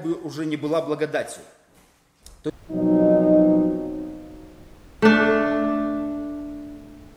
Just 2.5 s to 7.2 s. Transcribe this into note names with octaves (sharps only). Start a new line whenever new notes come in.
B2 F3 F#3 C4 D#4
A3 D4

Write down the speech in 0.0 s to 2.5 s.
бы уже не была благодатью. То